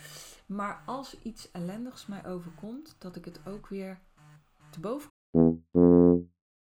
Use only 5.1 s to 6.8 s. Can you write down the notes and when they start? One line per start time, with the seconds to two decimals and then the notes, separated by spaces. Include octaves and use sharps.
5.35 E2
5.75 F2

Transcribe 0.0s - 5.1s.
maar als iets ellendigs mij overkomt, dat ik het ook weer te boven